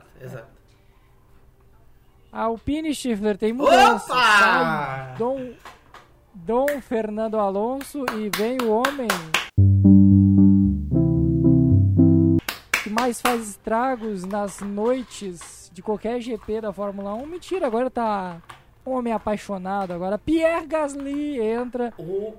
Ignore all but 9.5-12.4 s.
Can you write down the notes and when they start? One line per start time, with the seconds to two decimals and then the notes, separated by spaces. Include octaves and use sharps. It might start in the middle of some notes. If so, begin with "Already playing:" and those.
9.58 G2
9.84 G3 D4
10.11 G2
10.38 G3 D4
10.65 D2
10.91 C3 E3 C4 E4
11.17 D2
11.44 C3 E3 C4 E4
11.71 G2
11.97 E3 C4 E4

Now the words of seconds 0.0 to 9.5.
jeito. exato. A Alpine Schiffler tem mudança. Opa! Sai Dom, Dom Fernando Alonso e vem o homem